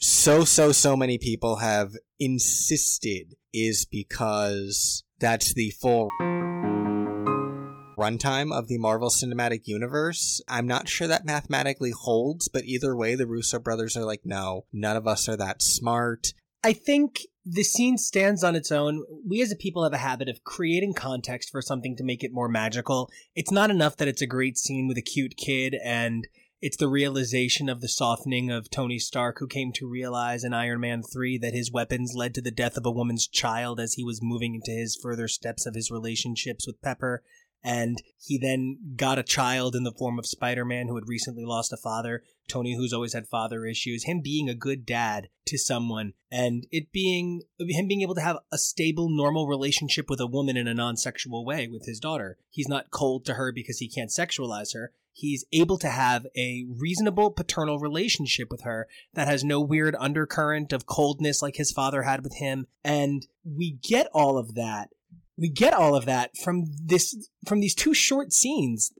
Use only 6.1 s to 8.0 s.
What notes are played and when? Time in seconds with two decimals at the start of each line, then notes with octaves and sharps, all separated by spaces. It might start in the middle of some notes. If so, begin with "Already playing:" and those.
Already playing: A#5 C#6
6.20 F3
6.41 F3
6.63 G#2
6.84 G#2
7.05 G#2
7.26 C#3 C6 D#6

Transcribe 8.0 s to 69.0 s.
runtime of the Marvel Cinematic Universe. I'm not sure that mathematically holds, but either way, the Russo brothers are like, no, none of us are that smart. I think the scene stands on its own. We as a people have a habit of creating context for something to make it more magical. It's not enough that it's a great scene with a cute kid and it's the realization of the softening of Tony Stark who came to realize in Iron Man 3 that his weapons led to the death of a woman's child as he was moving into his further steps of his relationships with Pepper. And he then got a child in the form of Spider-Man who had recently lost a father, Tony who's always had father issues, him being a good dad to someone and it being, him being able to have a stable, normal relationship with a woman in a non-sexual way with his daughter. He's not cold to her because he can't sexualize her. He's able to have a reasonable paternal relationship with her that has no weird undercurrent of coldness like his father had with him. And we get all of that we get all of that from this, from these two short scenes